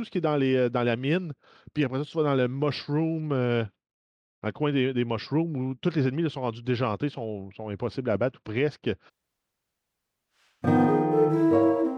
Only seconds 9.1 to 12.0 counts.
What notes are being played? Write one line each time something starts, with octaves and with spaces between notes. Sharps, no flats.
D#3 F3 B3
G#4
A4
E4
A#4 C#5 F5
C4